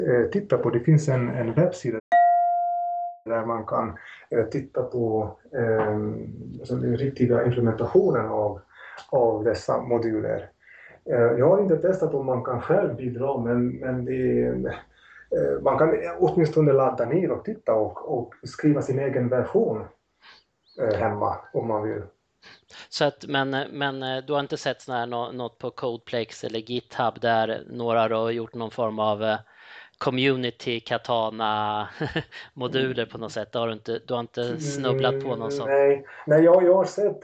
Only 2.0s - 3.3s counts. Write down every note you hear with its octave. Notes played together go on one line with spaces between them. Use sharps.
F5